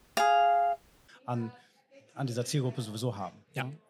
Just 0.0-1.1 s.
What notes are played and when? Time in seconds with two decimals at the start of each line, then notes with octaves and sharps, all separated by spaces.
0.17 G#4 F5